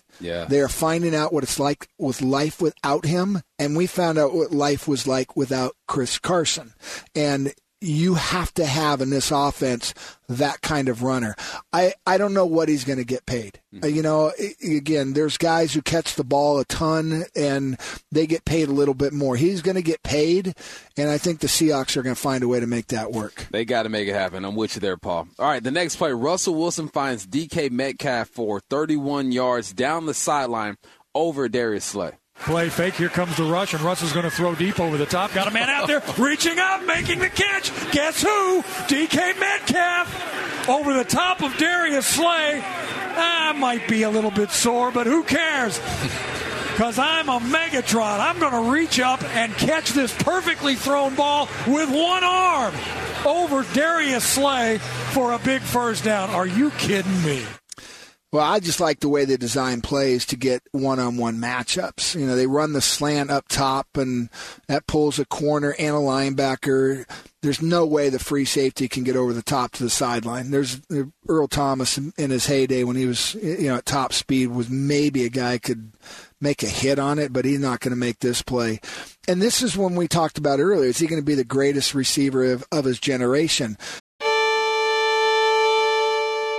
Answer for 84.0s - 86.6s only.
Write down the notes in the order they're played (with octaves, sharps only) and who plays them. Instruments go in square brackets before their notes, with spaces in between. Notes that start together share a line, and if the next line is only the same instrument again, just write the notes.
[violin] A4 D5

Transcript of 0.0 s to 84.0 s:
Yeah. They are finding out what it's like with life without him, and we found out what life was like without Chris Carson. And you have to have in this offense that kind of runner. I, I don't know what he's going to get paid. Uh, you know, again, there's guys who catch the ball a ton and they get paid a little bit more. He's going to get paid, and I think the Seahawks are going to find a way to make that work. They got to make it happen. I'm with you there, Paul. All right, the next play Russell Wilson finds DK Metcalf for 31 yards down the sideline over Darius Slay. Play fake. Here comes the rush, and Russ is going to throw deep over the top. Got a man out there reaching up, making the catch. Guess who? DK Metcalf over the top of Darius Slay. I might be a little bit sore, but who cares? Because I'm a Megatron. I'm going to reach up and catch this perfectly thrown ball with one arm over Darius Slay for a big first down. Are you kidding me? Well, I just like the way they design plays to get one-on-one matchups. You know, they run the slant up top, and that pulls a corner and a linebacker. There's no way the free safety can get over the top to the sideline. There's Earl Thomas in his heyday when he was, you know, at top speed was maybe a guy could make a hit on it, but he's not going to make this play. And this is when we talked about earlier. Is he going to be the greatest receiver of, of his generation?